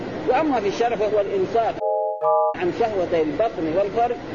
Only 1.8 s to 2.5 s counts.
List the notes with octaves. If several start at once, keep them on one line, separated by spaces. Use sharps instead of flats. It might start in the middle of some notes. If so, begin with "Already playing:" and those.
Already playing: A4 C5 D#5 G#5
A#4 D#5 G#5 B5 D6